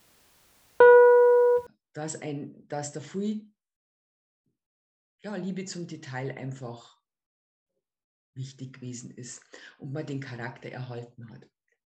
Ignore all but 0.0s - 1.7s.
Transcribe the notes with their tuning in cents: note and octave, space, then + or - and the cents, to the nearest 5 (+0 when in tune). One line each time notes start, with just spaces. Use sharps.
B4 -25